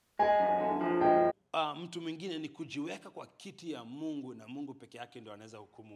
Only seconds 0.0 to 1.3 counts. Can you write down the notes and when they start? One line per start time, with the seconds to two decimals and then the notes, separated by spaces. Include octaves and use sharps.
0.19 G#3 G#5
0.40 F#2
0.60 D3
0.81 F3
1.01 G#3 G5